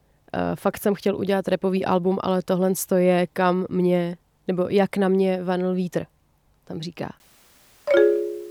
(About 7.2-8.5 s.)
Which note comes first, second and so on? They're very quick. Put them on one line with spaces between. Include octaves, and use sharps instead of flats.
D5 C#5 F4 G#4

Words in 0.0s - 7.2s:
uh, fakt jsem chtěl udělat repový album, ale tohle je kam mě, nebo jak na mě vanil vítr, tam říká.